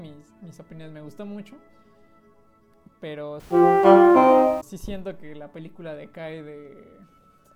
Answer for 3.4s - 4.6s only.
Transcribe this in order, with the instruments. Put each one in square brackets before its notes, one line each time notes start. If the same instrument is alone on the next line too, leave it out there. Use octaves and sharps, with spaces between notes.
[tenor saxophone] F3 [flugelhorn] G4
[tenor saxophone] G3 [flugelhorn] F4
[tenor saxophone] C4 [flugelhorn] D#4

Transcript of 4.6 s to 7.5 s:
sí siento que la película decae de...